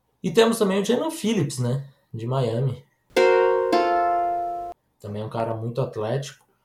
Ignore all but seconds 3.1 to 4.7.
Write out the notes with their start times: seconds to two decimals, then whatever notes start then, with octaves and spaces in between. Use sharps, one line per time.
3.16 F#4 A#4 C5
3.72 F4 A4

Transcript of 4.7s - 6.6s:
Também é um cara muito atlético.